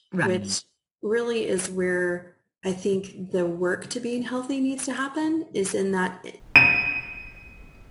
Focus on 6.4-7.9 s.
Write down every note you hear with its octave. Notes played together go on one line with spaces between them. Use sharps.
D#7